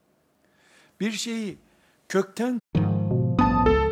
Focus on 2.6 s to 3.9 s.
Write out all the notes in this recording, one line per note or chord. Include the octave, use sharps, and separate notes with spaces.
G#2 D#3 F3
B2
A1 G2 B3 A5 D#6
C#2 A4